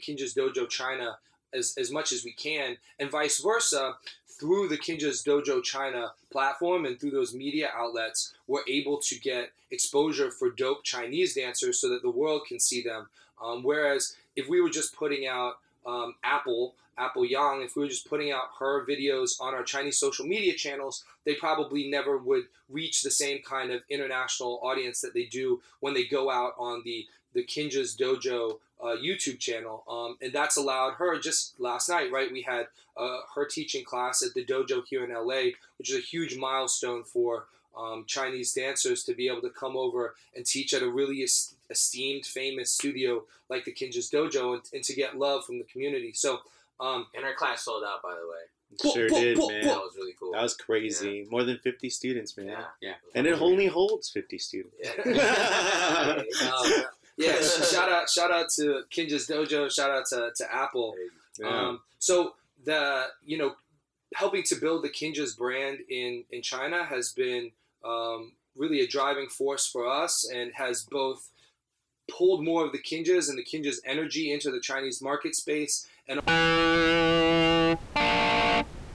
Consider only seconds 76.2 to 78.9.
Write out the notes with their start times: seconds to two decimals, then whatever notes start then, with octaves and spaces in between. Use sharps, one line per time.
76.28 E3
77.96 A#3 D4